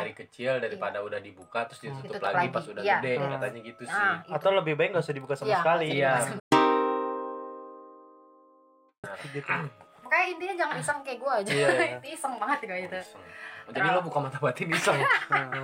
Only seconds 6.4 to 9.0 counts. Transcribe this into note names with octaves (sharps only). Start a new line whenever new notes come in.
C4 D#4 G4 A#4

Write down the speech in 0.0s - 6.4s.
dari kecil daripada udah dibuka terus ditutup Ditutup lagi, lagi. pas udah Iya. gede Hmm. katanya gitu sih. nah itu. atau lebih baik nggak usah dibuka sama Iya, sekali nggak Iya,